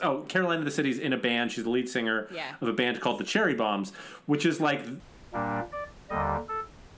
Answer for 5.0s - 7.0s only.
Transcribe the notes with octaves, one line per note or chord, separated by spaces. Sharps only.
A#2 G3 A#3 D4
D5
D#2 D3 G3 D#5
A4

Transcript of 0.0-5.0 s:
Oh, Caroline in the City's in a band. She's the lead singer Yeah. of a band called the Cherry Bombs, which is like